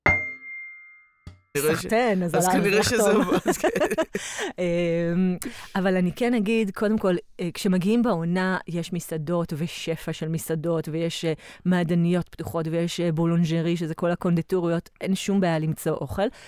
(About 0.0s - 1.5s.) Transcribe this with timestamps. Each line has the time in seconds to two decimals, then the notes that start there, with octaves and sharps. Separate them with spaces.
0.06 C7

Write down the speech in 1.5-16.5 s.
סחטיין, אז עליי, כנראה שזה... טוב. כן. אמ, אבל אני כן אגיד, קודם כל, אה, כשמגיעים בעונה, יש מסעדות ושפע של מסעדות, ויש אה, מעדניות פתוחות, ויש אה, boulangerie, שזה כל הקונדיטוריות, אין שום בעיה למצוא אוכל.